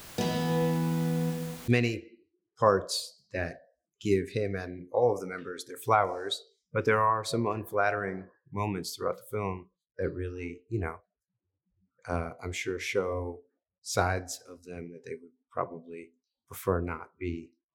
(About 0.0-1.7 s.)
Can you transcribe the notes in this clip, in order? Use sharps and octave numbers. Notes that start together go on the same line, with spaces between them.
E3 B3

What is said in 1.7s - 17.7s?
many parts that give him and all of the members their flowers but there are some unflattering moments throughout the film that really, you know, uh, I'm sure show sides of them that they would probably prefer not be,